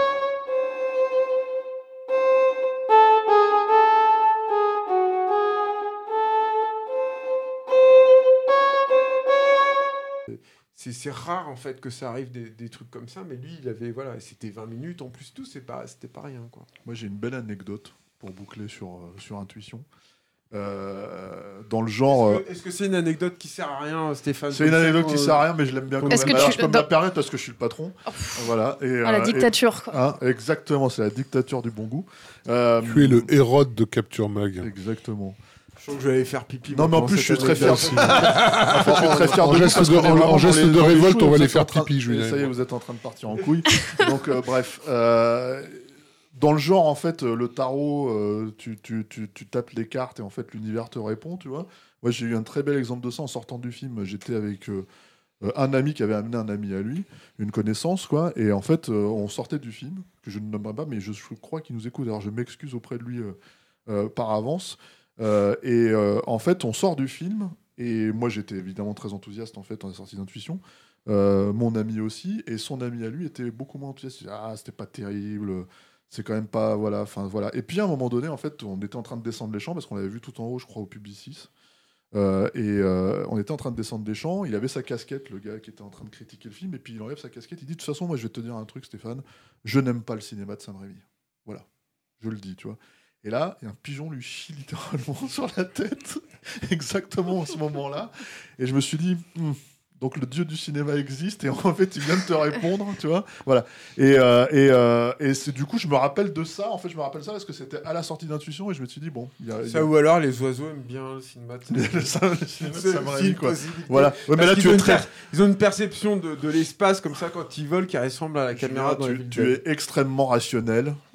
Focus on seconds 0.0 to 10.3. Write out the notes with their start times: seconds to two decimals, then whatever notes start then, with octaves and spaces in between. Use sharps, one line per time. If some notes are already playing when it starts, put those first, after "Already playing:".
Already playing: C#5
0.50 C5
2.10 C5
2.89 A4
3.29 G#4
3.69 A4
4.49 G#4
4.89 F#4
5.29 G#4
6.10 A4
6.89 C5
7.69 C5
8.49 C#5
8.89 C5
9.28 C#5